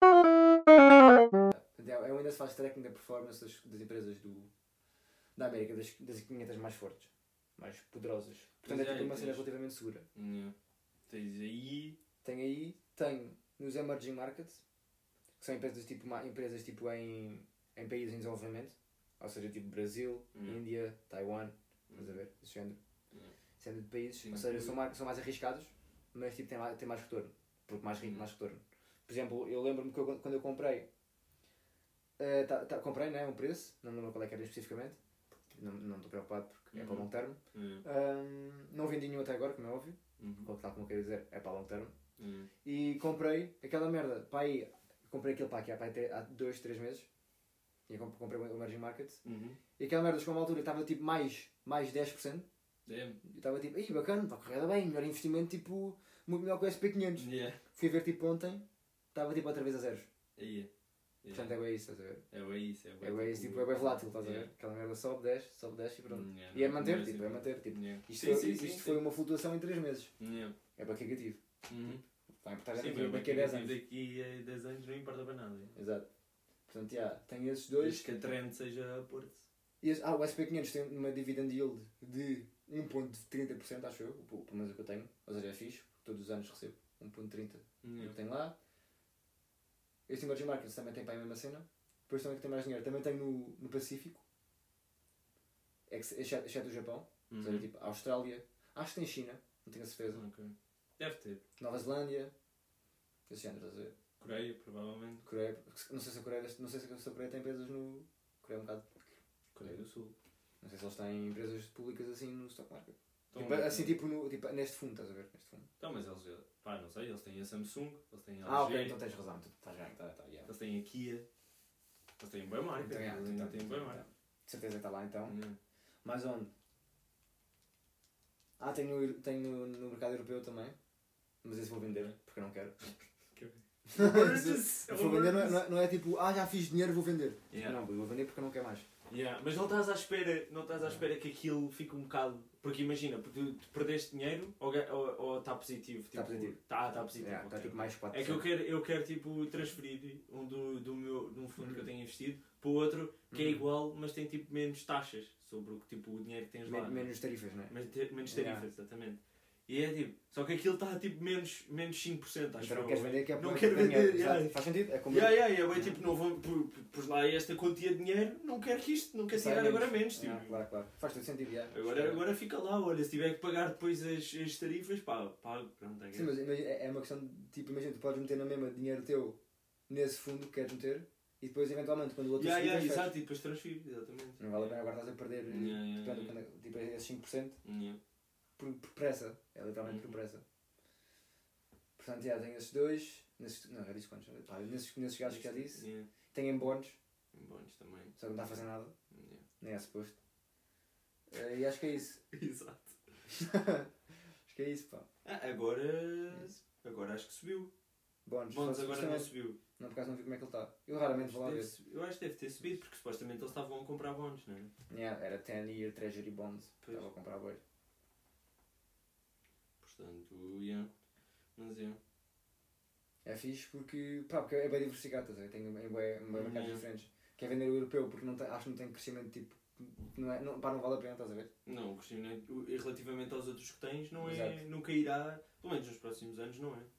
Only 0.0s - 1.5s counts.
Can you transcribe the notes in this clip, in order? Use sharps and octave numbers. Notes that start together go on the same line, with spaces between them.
F#4
F4
E4
D#4
C#4
C#4
C4
B3
A#3
G3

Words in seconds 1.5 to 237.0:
Portanto, é, é se faz tracking da performance das, das empresas do, da América, das, das 500 mais fortes, mais poderosas. Portanto, é é, tipo uma cena relativamente segura. Yeah. Tens aí. Tem aí, tem nos emerging markets, que são empresas tipo, empresas tipo em, em países em desenvolvimento, ou seja, tipo Brasil, Hum. Índia, Taiwan, estás a ver? Esse género. Yeah. Esse género de países, Sim, ou seja, são mais, são mais arriscados, mas tipo, têm, mais, têm mais retorno. Porque mais rico, mais retorno. Por exemplo, eu lembro-me que eu- quando eu comprei, eh, tá- tá- comprei né, um preço, não me lembro qual é que era especificamente, não estou preocupado porque é para Uhum. longo termo. Yeah. Ahm, não vendi nenhum até agora, como é óbvio, Uhum. tal como eu quero dizer, é para longo termo. Yeah. E comprei aquela merda, pá aí, comprei aquilo pá, aqui há, pá, aí há 2, 3 meses. E comprei o Emerging Market. Uhum. E aquela merda chegou a uma altura estava tipo mais, mais 10%. Damn. E estava tipo, aí bacana, está a correr bem, melhor investimento, tipo, muito melhor que o SP500. Yeah. Fui ver tipo ontem, estava tipo outra vez a zeros. Aí. Portanto é bem isso, estás a ver? É bem isso. É É bem isso, tipo, é bem volátil, estás a ver? Aquela merda sobe, desce, sobe, desce e pronto. Hum, yeah, E é manter, não tipo, é assim. manter, tipo. Yeah. Isto, Sim, foi, sim, isto sim. foi uma flutuação em 3 meses. Yeah. É para que negativo. Uhum. Vai importar Sim, daqui, mas daqui a 10 anos. Daqui a 10 anos não importa para nada. Exato. Portanto, já, tem esses Desde dois. que a trend seja a Porto. Esse- ah, o SP500 tem uma dividend yield de 1.30%, acho eu, o- pelo menos o que eu tenho. Ou seja, é fixe, todos os anos recebo 1.30%. É o que tenho lá. Este Emerging Markets também tem para a mesma cena. Depois também que tem mais dinheiro. Também tem no, no Pacífico. Ex- Exceto, exceto o Japão. Ou seja, Uhum. tipo, a Austrália. Acho que tem China, não tenho a certeza. Ok. Deve ter. Nova Zelândia. Esse género, estás a ver? Coreia, provavelmente. Coreia. Não sei se a Coreia, não sei se a Coreia tem empresas no. Coreia é um bocado. Coreia do Sul. Não sei se eles têm empresas públicas assim no stock market. Então, Tipo, assim, tipo, no, tipo, neste fundo, estás a ver? Neste fundo. Então, mas eles, pá, não sei, eles têm a Samsung, eles têm a Ah, LG, ok, então tens razão. Tu estás bem, tá, tá, yeah. eles têm a Kia, eles têm bem marca, Então, yeah, eles ainda têm então, bem marca. De certeza que está lá então. Yeah. Mais onde? Ah, tenho, no- tenho no, no mercado europeu também. Mas esse vou vender, porque eu não quero. Se for vender, não é, não, é, não é tipo, ah, já fiz dinheiro, vou vender. Yeah. Não, vou vender porque eu não quero mais. Yeah, Mas não estás à espera, não estás à espera que aquilo fique um bocado. Porque imagina, porque tu, tu perdeste dinheiro ou está positivo? Tá tipo, positivo. Tá, tá positivo. Yeah, Está ok. tipo mais 4%. É que eu quero, eu quero tipo, transferir um do, do meu, de um fundo que eu tenho investido para o outro que é Uhum. igual, mas tem tipo menos taxas sobre o, tipo, o dinheiro que tens lá. Men- menos tarifas, não é? Menos Yeah. tarifas, exatamente. E é tipo, só que aquilo está tipo menos, menos 5%, acho Então não queres vender que é Não quero vender, yeah. Faz sentido? É como. Yeah, yeah, yeah, bem, tipo, não vou, pu- pu- pus lá esta quantia de dinheiro, não quero que isto, não quero tirar agora menos. Tipo. Claro, claro. Faz todo sentido, yeah. Agora, agora fica lá, olha, se tiver que pagar depois as, as tarifas, pá, pago, pronto, é Sim, mas é é uma questão de tipo, imagina, tu podes meter na mesma dinheiro teu nesse fundo que queres meter e depois eventualmente quando o outro Yeah, yeah, exato, e depois transfiro, exatamente. Não vale a pena agora estás a perder Yeah, yeah, depende yeah. tipo, esses 5% Yeah. Por, por pressa. É literalmente por Uhum. pressa. Portanto, já tenho esses dois. Nesses, não, já disse quantos? Pá, nesses, nesses gajos que já disse. Yeah. Tenho em bónus, Em bónus também. só que não está a fazer nada. Yeah. Nem é suposto. Eh, e acho que é isso. Exato. acho que é isso, pá. Ah, agora, agora acho que subiu. Bónus. Bónus agora não subiu. Não, por acaso não vi como é que ele está. Eu raramente vou lá ver. eu acho que deve ter subido, porque supostamente eles estavam a comprar bónus, não é? Yeah, era 10 year treasury bonds. Pois. Estava a comprar boi. Portanto, yeah. Mas é. É fixe porque, pá, porque é bem diversificado, estás a ver? Tem em bem, em bem mercados Yeah. diferentes. Quer vender o europeu porque não tem, acho que não tem crescimento tipo. Não, é, não, pá, não vale a pena, estás a ver? Não, o crescimento, relativamente aos outros que tens, não é, Exato. nunca irá, pelo menos nos próximos anos, não é.